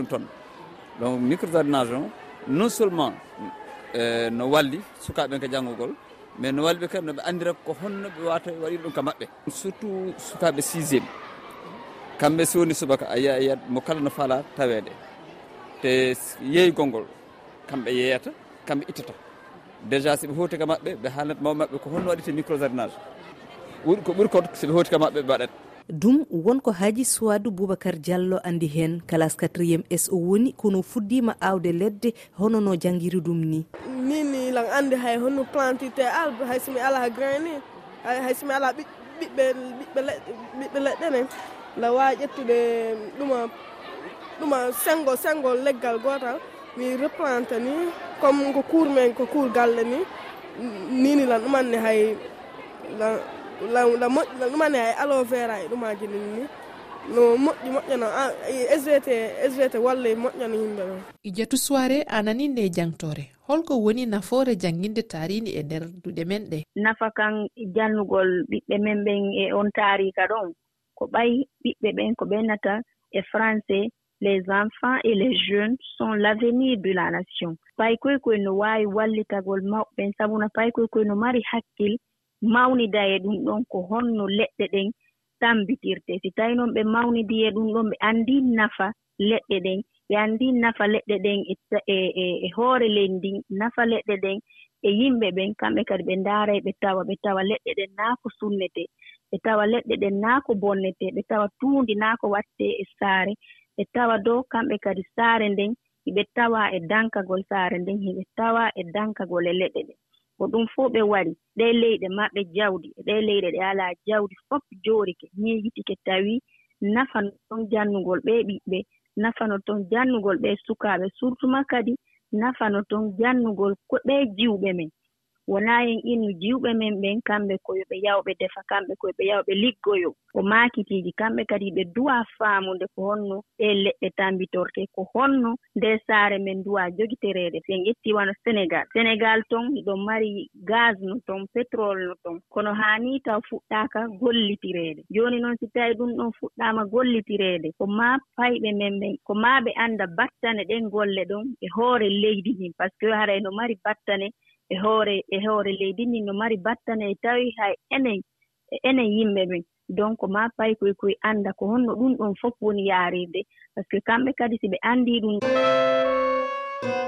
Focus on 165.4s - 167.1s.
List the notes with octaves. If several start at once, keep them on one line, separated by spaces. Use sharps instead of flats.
C4 D4 C5
E5
C#5
B3 C5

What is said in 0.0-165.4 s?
ɗum toon. donc microdination non seulement euh, no walli sukaɓe ko janggugol mais no walliɓe kadi noɓe andira ko honno ɓe wata waɗir ɗum ka mabɓe surtout sukaɓe sixiéme kamɓe sowoni subaka a yiya yiyat mo kala no faala tawede te yeeygol ngol kamɓe yeeyata kamɓe ittata. Déjà soɓe hoti ka mabɓe ɓe haalnata mawɓe mabɓe ko honno waɗite micro jardinage ko ɓuuri kod soɓe hoti ka mabɓe ɓe waɗata ɗum wonko haaji suwadou boubacar diallo andi hen classe quatriéme s o woni kono fuddima awde ledde honono jangguiri ɗum ni? Nini lan andi hay honno plantité albe hay somi ala graini hay somi ala ɓiɓɓe ɓiɓɓe ɓiɓɓe leɗɗe ne. La wawi ƴettude ɗuma ɗuma sengo sengo leggal gotal mi replante ni comme ko cour men ko cour galle ni. Nini lan ɗumanne hay ɗa moƴƴina ɗumani hay alo vera e ɗumaji ɗin ni. No moƴƴi moƴƴana. Ah, e svt svt walla moƴƴana yimɓe ɗon ijatu soire a naninde e jangtore. Holko woni nafoore jangguinde taariindi e nder duɗe men ɗe. Nafa kan jannugol ɓiɓɓe men ɓen e on taarika ɗon. Ko ɓay ɓiɓɓe ɓen ko ɓennata e français. Les enfants et les jeunes sont l'avenir de la nation. Pay koye koye no waawi wallitagol mawɓe. Sabuna pay koye koye no mari hakkil mawnida e ɗum ɗon ko honno leɗɗe ɗen tambitirte. Si tawi noon ɓe mawnidi e ɗum ɗon ɓe anndi nafa leɗɗe ɗen ɓe anndi nafa leɗɗe ɗen e, e, e, e hoore leydi nafa leɗɗe ɗen e yimɓe ɓen. Kamɓe kadi ɓe ndaaray ɓe tawa ɓe tawa leɗɗe ɗen naa ko sunnete ɓe tawa leɗɗe ɗen naa ko bonnete ɓe tawa tuundi naa ko waɗte e saare. Ɓe tawa dow kamɓe kadi saare nden hiɓe tawa e dankagol saare nden hiɓe tawa e dankagol e leɗɗe ɗen. ko ɗum fuu ɓe waɗi ɗe leyɗe maɓɓe jawdi. Ɗe leyɗe ɗe alaa jawdi fof joorike ñeegitike tawi nafano toon janndugol ɓe ɓiɓɓe nafano toon janndugol ɓe sukaaɓe surtout ma kadi nafano toon janndugol ko ɓe jiwɓe men. wonaa en innu jiwɓe men ɓen kamɓe koyo ɓe yawɓe defa kamɓe koyo ɓe yawɓe liggoyo. Ko maakitiiji kamɓe kadi ɓe duwa faamude ko honno ɗe leɗɗe tambitorte ko honno nde saare men duwa jogitereede sen ƴettii wano sénégal sénégal ton iɗon mari gaz no ton pétrole no ton. Kono haanii taw fuɗɗaaka gollitireede. Jooni noon si tawii ɗum ɗon fuɗɗaama gollitireede. Ko maa payɓe men ɓen ko maa ɓe annda battane ɗen golle ɗon e hoore leydi ndin. Par ce que hara eno mari battane e hoore e hoore leydi ndi no mari battane e tawi hay enen e enen yimɓe ɓen donc ma pay koye koye annda ko honno ɗum ɗon fof woni yaarirde par ce que kamɓe kadi so ɓe anndi ɗum